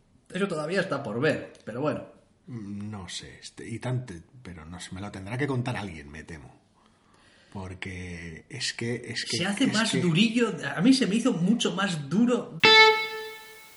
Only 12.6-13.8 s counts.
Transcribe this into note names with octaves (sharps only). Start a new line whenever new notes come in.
A4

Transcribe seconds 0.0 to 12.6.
Eso todavía está por ver, pero bueno. No sé, este, y tanto, pero no sé, me lo tendrá que contar alguien, me temo. Porque es que... Es que se hace más que- durillo, a mí se me hizo mucho más duro